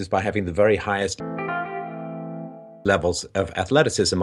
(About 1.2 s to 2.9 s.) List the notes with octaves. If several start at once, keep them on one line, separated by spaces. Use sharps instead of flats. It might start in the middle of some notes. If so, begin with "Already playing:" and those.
Already playing: E3 A3 C4
G4
F4
G4